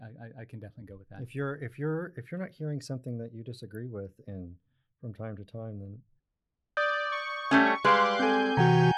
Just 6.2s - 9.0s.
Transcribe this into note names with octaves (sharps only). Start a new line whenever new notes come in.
D5 D#6 G6
C#6
G3 A3 C#4
G3 G#3 B4 F5 C6 D6 F#6
C4 A4 G#5 G6
C3 E3 F#4 F#5 G5 A#5